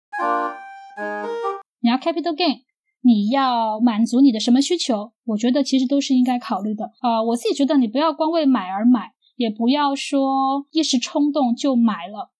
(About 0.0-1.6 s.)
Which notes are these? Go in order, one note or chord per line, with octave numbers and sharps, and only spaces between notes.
G#5
A#3 D4 F4 G5
G#3 D#4 G#5
A#4
G4